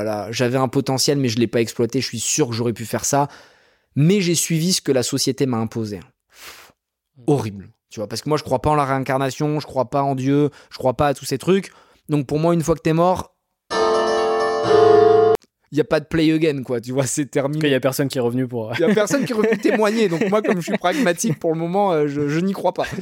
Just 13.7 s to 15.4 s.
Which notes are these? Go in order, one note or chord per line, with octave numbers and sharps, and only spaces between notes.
F3 A3 C4 D#4 D5
D5
D5
C#5
D5
A2 F3 G#3